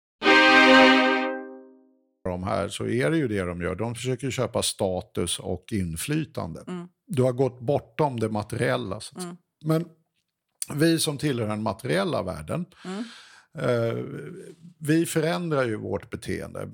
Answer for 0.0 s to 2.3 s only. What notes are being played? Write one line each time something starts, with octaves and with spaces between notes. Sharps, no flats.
C4 D#4 G4 C5